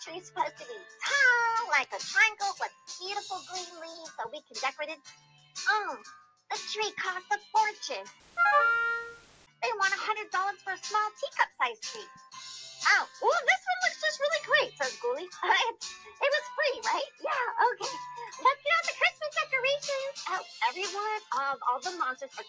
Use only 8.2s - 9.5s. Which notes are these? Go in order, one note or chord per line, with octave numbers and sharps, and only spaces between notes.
F5
G#5
D5
A#4